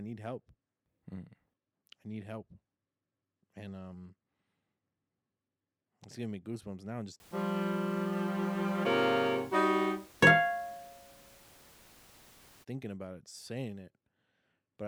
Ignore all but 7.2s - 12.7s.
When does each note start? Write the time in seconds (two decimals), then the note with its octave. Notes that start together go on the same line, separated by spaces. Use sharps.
7.33 F3 G3
8.85 G#2 C3 F3 A#3 F4 C#5
9.52 G3 D#4 F#4
10.22 C#5 F5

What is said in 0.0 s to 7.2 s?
need help. Mm. i need help. And um it's giving me goosebumps now just